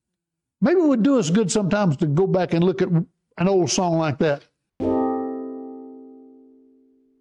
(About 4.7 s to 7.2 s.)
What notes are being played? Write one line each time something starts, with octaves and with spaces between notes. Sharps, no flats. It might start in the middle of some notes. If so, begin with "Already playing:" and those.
C4 E4 G4 A4 D#5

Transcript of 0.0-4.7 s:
Maybe it would do us good sometimes to go back and look at an old song like that,